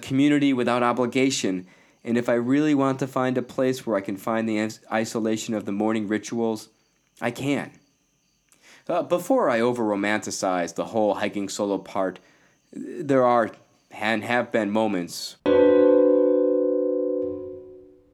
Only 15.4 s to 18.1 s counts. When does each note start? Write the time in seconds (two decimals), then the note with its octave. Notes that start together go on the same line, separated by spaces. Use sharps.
15.46 D4 F#4 B4 C5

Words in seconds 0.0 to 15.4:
community without obligation, and if I really want to find a place where I can find the isolation of the morning rituals, I can. Uh, before I over romanticize the whole hiking solo part, there are and have been moments